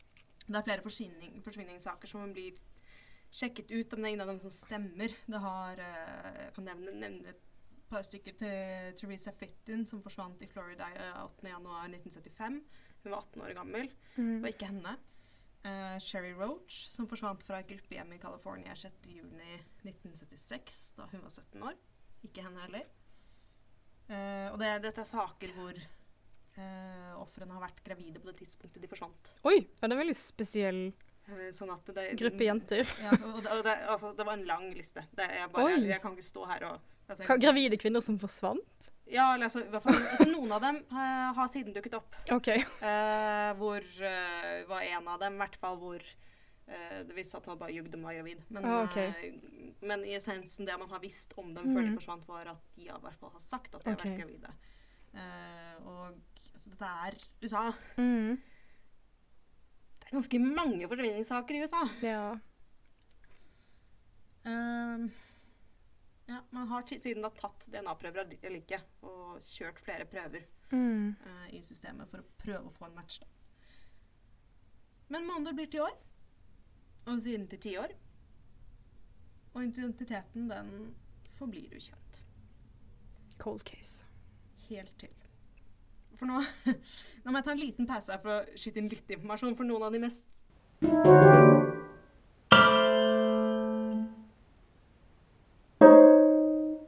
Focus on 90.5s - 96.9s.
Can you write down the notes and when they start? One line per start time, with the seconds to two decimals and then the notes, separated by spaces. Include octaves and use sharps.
90.82 D#4 E4
91.04 D3 F#4 C5 C#5
91.20 E3 G4
91.33 A#3 D4 B4 C5
92.52 A3 C5 B5 D6 F6
95.81 D#4 C5 C#5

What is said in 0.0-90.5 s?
Det er flere forsvinning, forsvinningssaker som hun blir sjekket ut om det er ingen av dem som stemmer. Det har eh, Jeg kan nevne, nevne et par stykker til Teresa Fitton, som forsvant i Florida eh, 8.1.1975. Hun var 18 år gammel. Det Mm. var ikke henne. Eh, Sherry Roach, som forsvant fra et gruppehjem i California 6.6.1976, da hun var 17 år. Ikke henne heller. Uh, og det, dette er saker hvor uh, ofrene har vært gravide på det tidspunktet de forsvant. Oi, ja, det er en veldig spesiell Eh, sånn det, gruppe jenter. Ja, og det, og det, altså, det var en lang liste. Jeg, bare, jeg, jeg kan ikke stå her og altså, Gravide kvinner som forsvant? Ja, eller altså, i hvert fall, altså, noen av dem uh, har siden dukket opp. OK. Uh, hvor uh, var en av dem, i hvert fall hvor det viste seg at han bare jugde om å være gravid. Men, Ah, okay. men i essensen, det man har visst om dem før de Mhm. forsvant, var at de har, i hvert fall har sagt at de har vært gravide. Og altså, dette er USA. Mm. Det er ganske mange forsvinningssaker i USA. Ja. Eh, ja, man har siden da tatt DNA-prøver av ikke, og kjørt flere prøver Mm. uh, i systemet for å prøve å få en match. Da. Men måneder blir til år, og siden til ti år. Og identiteten, den forblir ukjent. Cold case. Helt til. For nå, nå må jeg ta en liten pause her for å skyte inn litt informasjon. For noen av de mest